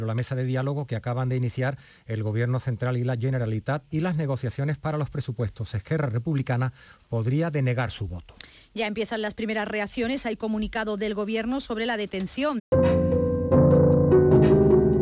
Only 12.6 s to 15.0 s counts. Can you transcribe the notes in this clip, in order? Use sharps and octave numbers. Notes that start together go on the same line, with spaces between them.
G1 F2 D3 C5
B4
G1 F2 D3 C5
B4
F#4
D2 C3 D#3 G#3 F#4
G4
F#4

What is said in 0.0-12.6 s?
la mesa de diálogo que acaban de iniciar el Gobierno Central y la Generalitat y las negociaciones para los presupuestos. Esquerra Republicana podría denegar su voto. Ya empiezan las primeras reacciones. Hay comunicado del Gobierno sobre la detención